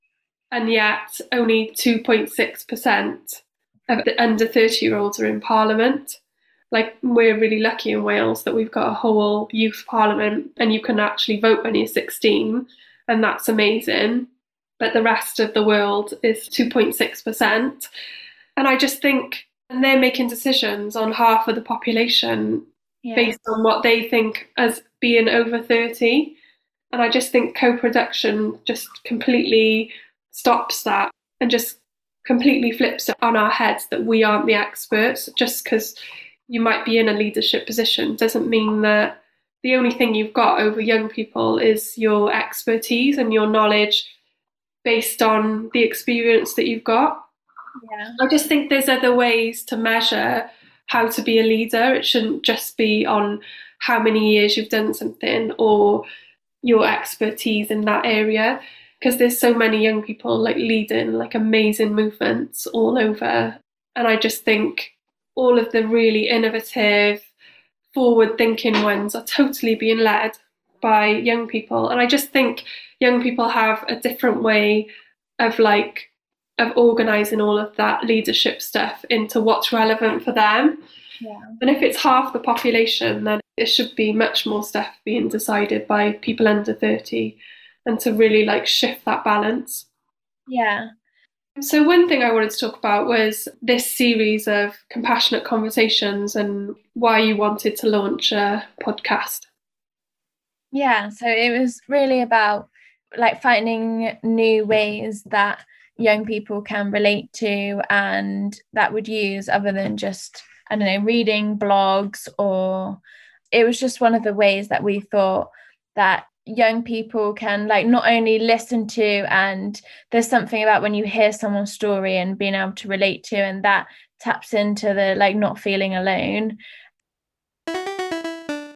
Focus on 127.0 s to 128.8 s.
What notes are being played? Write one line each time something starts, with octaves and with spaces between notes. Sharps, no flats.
E4
F#4
G4
F#4
E4
E4
D4